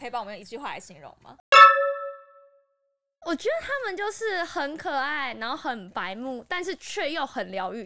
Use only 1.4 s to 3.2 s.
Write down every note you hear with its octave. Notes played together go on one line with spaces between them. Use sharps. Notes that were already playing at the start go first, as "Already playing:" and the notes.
C#5 E6 A6